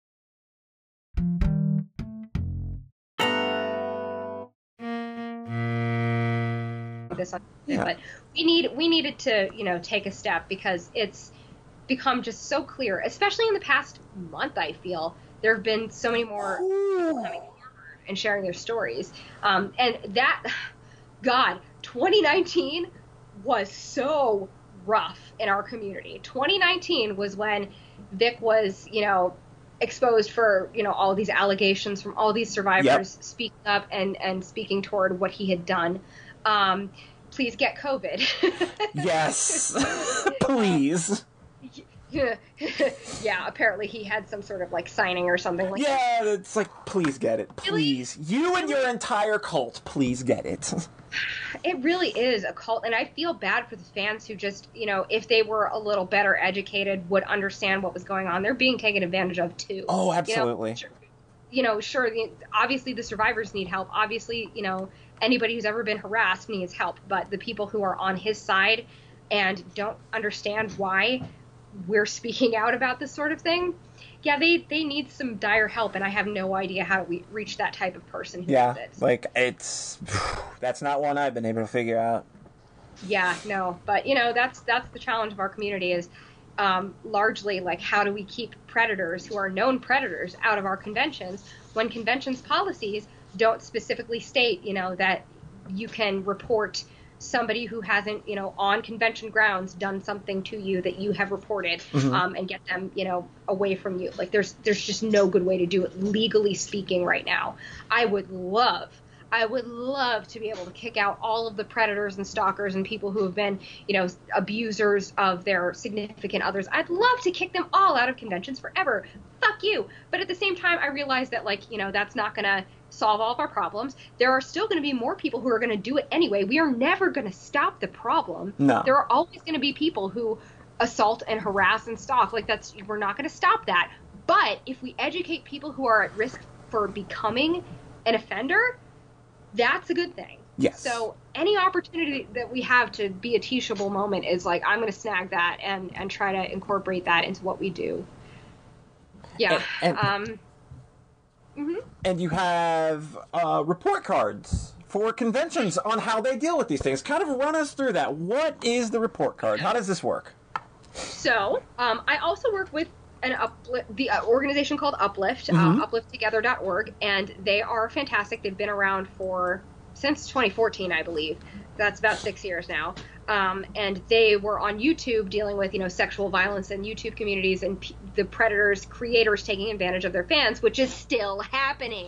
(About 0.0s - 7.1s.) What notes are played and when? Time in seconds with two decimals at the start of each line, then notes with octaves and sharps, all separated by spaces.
1.17 F3
1.41 D#3 G3
1.99 A3
2.35 F1
3.20 G2 A3 B3 A4 F#5 A#5
4.81 A#3
5.48 A#2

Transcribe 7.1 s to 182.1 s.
do this. On, Yeah. But we need we needed to, you know, take a step because it's become just so clear, especially in the past month. I feel there have been so many more Ooh. coming forward and sharing their stories. Um, and that, God, 2019 was so rough in our community. 2019 was when Vic was, you know, exposed for you know all these allegations from all these survivors Yep. speaking up and and speaking toward what he had done. Um, please get COVID. Yes. Please. yeah, apparently he had some sort of like signing or something like that. Yeah, it's like, please get it. Please. You and your entire cult, please get it. It really is a cult, and I feel bad for the fans who just, you know, if they were a little better educated, would understand what was going on. They're being taken advantage of too. Oh, You know, absolutely. sure- You know, sure. the- Obviously, the survivors need help. Obviously, you know, anybody who's ever been harassed needs help. But the people who are on his side and don't understand why we're speaking out about this sort of thing, yeah, they they need some dire help, and I have no idea how we reach that type of person who Yeah, it. like, it's. That's not one I've been able to figure out. Yeah, no, but you know that's that's the challenge of our community is um, largely like how do we keep predators who are known predators out of our conventions when conventions policies don't specifically state you know that you can report somebody who hasn't you know on convention grounds done something to you that you have reported um, and get them you know away from you like there's there's just no good way to do it legally speaking right now i would love I would love to be able to kick out all of the predators and stalkers and people who have been, you know, abusers of their significant others. I'd love to kick them all out of conventions forever. Fuck you. But at the same time, I realize that, like, you know, that's not going to solve all of our problems. There are still going to be more people who are going to do it anyway. We are never going to stop the problem. No. There are always going to be people who assault and harass and stalk. Like, that's, we're not going to stop that. But if we educate people who are at risk for becoming an offender, that's a good thing. Yes. So any opportunity that we have to be a teachable moment is like I'm going to snag that and and try to incorporate that into what we do. Yeah. And- um. And you have uh, report cards for conventions on how they deal with these things. Kind of run us through that. What is the report card? How does this work? So um, I also work with an uplift, the uh, organization called Uplift, Mhm. uh, uplifttogether.org, and they are fantastic. They've been around for since 2014, I believe. That's about six years now. Um, and they were on YouTube dealing with you know sexual violence in YouTube communities and p- the predators, creators taking advantage of their fans, which is still happening.